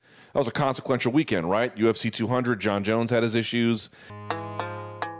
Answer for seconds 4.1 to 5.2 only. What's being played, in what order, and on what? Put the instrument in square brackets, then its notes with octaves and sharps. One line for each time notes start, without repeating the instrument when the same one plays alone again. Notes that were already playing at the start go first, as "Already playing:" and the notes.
Already playing: [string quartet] G#2 G#3
[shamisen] E3
F3
E3